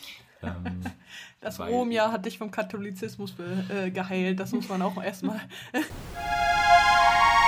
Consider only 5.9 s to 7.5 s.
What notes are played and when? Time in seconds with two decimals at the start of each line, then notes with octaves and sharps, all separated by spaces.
6.12 F5 G#5
6.50 G#5 C6
6.88 A#5 C#6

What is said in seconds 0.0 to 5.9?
Ähm, Das weil- Romjahr hat dich vom Katholizismus äh, geheilt. Das muss man auch erstmal